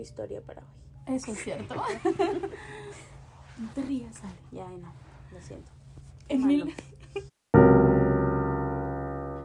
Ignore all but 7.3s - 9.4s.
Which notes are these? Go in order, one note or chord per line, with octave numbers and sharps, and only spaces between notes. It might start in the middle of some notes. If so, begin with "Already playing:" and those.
C#2 C3 F#3 A#4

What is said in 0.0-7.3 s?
historia para hoy. Eso es cierto. no te rías, Ale. Ya, no, lo siento. Qué malo.